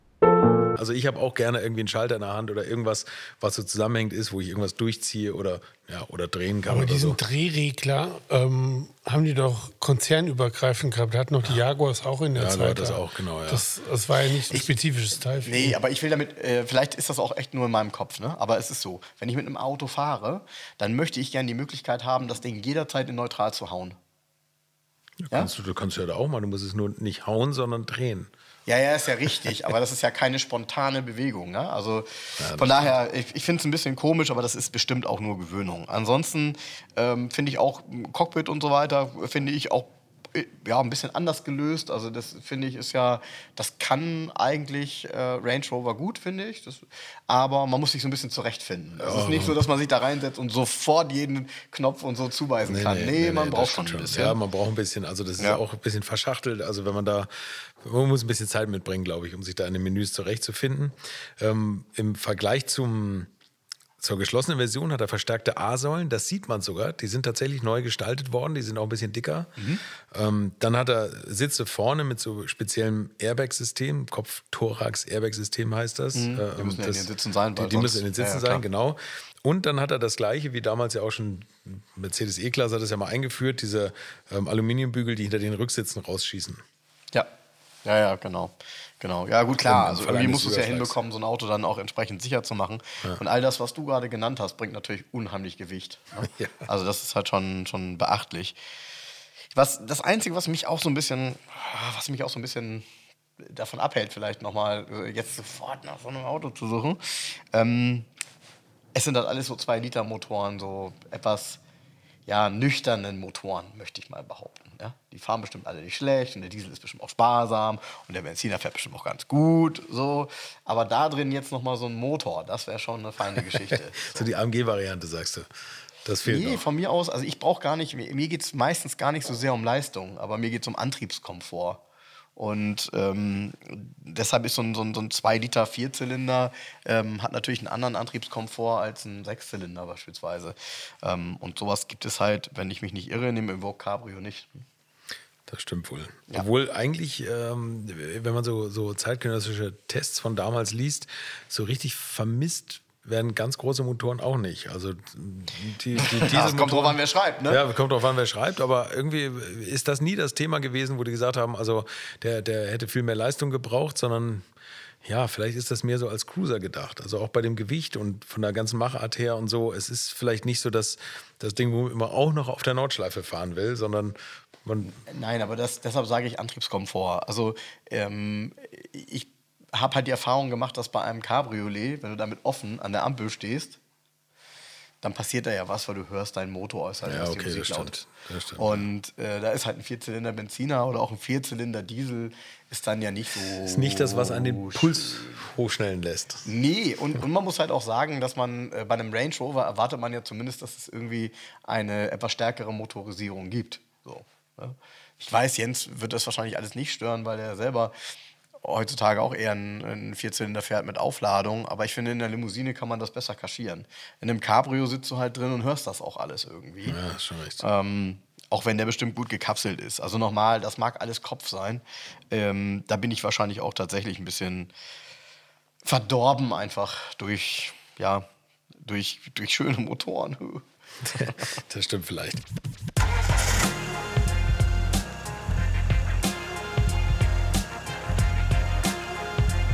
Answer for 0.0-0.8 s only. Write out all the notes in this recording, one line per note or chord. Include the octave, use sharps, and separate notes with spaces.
F3 A4
A#2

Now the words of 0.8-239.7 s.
Also ich habe auch gerne irgendwie einen Schalter in der Hand oder irgendwas, was so zusammenhängt ist, wo ich irgendwas durchziehe oder, ja, oder drehen kann. Aber oder diesen so. Drehregler ähm, haben die doch konzernübergreifend gehabt. Da hatten noch die Jaguars auch in der ja, Zeit. Ja, das auch, genau, ja. Das, das war ja nicht ein spezifisches Teil. Für nee, aber ich will damit, äh, vielleicht ist das auch echt nur in meinem Kopf, ne? aber es ist so, wenn ich mit einem Auto fahre, dann möchte ich gerne die Möglichkeit haben, das Ding jederzeit in neutral zu hauen. Ja, kannst du, du kannst ja da auch mal, du musst es nur nicht hauen, sondern drehen. Ja, ja, ist ja richtig, aber das ist ja keine spontane Bewegung. Ne? Also ja, von daher, ich, ich finde es ein bisschen komisch, aber das ist bestimmt auch nur Gewöhnung. Ansonsten ähm, finde ich auch Cockpit und so weiter, finde ich auch ja, ein bisschen anders gelöst. Also das finde ich ist ja, das kann eigentlich äh, Range Rover gut, finde ich. Das, aber man muss sich so ein bisschen zurechtfinden. Es ist nicht so, dass man sich da reinsetzt und sofort jeden Knopf und so zuweisen nee, kann. Nee, nee, nee man braucht schon ein bisschen. Ja, man braucht ein bisschen. Also das ist ja. auch ein bisschen verschachtelt. Also wenn man da, man muss ein bisschen Zeit mitbringen, glaube ich, um sich da in den Menüs zurechtzufinden. Ähm, Im Vergleich zum zur geschlossenen Version hat er verstärkte A-Säulen, das sieht man sogar. Die sind tatsächlich neu gestaltet worden, die sind auch ein bisschen dicker. Mhm. Ähm, dann hat er Sitze vorne mit so speziellem Airbag-System, Kopf-Thorax-Airbag-System heißt das. Mhm. Die ähm, müssen das, in den Sitzen sein. Die, die müssen in den Sitzen ja, sein, genau. Und dann hat er das gleiche wie damals ja auch schon Mercedes E-Klasse hat das ja mal eingeführt, diese ähm, Aluminiumbügel, die hinter den Rücksitzen rausschießen. Ja, ja, ja, genau. Genau. Ja, gut, klar. Also irgendwie musst du es ja hinbekommen, so ein Auto dann auch entsprechend sicher zu machen. Ja. Und all das, was du gerade genannt hast, bringt natürlich unheimlich Gewicht. Ne? Ja. Also das ist halt schon, schon beachtlich. Was, das Einzige, was mich auch so ein bisschen, was mich auch so ein bisschen davon abhält, vielleicht nochmal äh, jetzt sofort nach so einem Auto zu suchen, ähm, es sind halt alles so 2-Liter-Motoren, so etwas ja, nüchternen Motoren, möchte ich mal behaupten. Ja? Die fahren bestimmt alle nicht schlecht und der Diesel ist bestimmt auch sparsam und der Benziner fährt bestimmt auch ganz gut. So. Aber da drin jetzt nochmal so ein Motor, das wäre schon eine feine Geschichte. so die AMG-Variante, sagst du. Das fehlt nee, noch. von mir aus, also ich brauche gar nicht, mir, mir geht es meistens gar nicht so sehr um Leistung, aber mir geht es um Antriebskomfort. Und ähm, deshalb ist so ein, so ein, so ein 2 Liter Vierzylinder, ähm, hat natürlich einen anderen Antriebskomfort als ein Sechszylinder beispielsweise. Ähm, und sowas gibt es halt, wenn ich mich nicht irre, in dem Evoque Cabrio nicht. Das stimmt wohl. Ja. Obwohl eigentlich, ähm, wenn man so, so zeitgenössische Tests von damals liest, so richtig vermisst werden ganz große Motoren auch nicht. Also die, die, diese ja, kommt drauf an, wer schreibt, ne? Ja, kommt drauf an, wer schreibt, aber irgendwie ist das nie das Thema gewesen, wo die gesagt haben, also der, der hätte viel mehr Leistung gebraucht, sondern ja, vielleicht ist das mehr so als Cruiser gedacht. Also auch bei dem Gewicht und von der ganzen Machart her und so. Es ist vielleicht nicht so, dass das Ding, wo man auch noch auf der Nordschleife fahren will, sondern man. Nein, aber das, deshalb sage ich Antriebskomfort. Also ähm, ich habe halt die Erfahrung gemacht, dass bei einem Cabriolet, wenn du damit offen an der Ampel stehst, dann passiert da ja was, weil du hörst deinen Motor äußern. Ja, okay, das stimmt. das stimmt. Und äh, da ist halt ein Vierzylinder Benziner oder auch ein Vierzylinder Diesel ist dann ja nicht so. Ist nicht das, was an den Puls hochschnellen lässt. Nee, und, und man muss halt auch sagen, dass man äh, bei einem Range Rover erwartet man ja zumindest, dass es irgendwie eine etwas stärkere Motorisierung gibt. So, ne? Ich weiß, Jens wird das wahrscheinlich alles nicht stören, weil er selber heutzutage auch eher ein, ein Vierzylinder fährt mit Aufladung, aber ich finde, in der Limousine kann man das besser kaschieren. In einem Cabrio sitzt du halt drin und hörst das auch alles irgendwie. Ja, ist schon recht. Ähm, auch wenn der bestimmt gut gekapselt ist. Also nochmal, das mag alles Kopf sein. Ähm, da bin ich wahrscheinlich auch tatsächlich ein bisschen verdorben einfach durch, ja, durch, durch schöne Motoren. das stimmt vielleicht.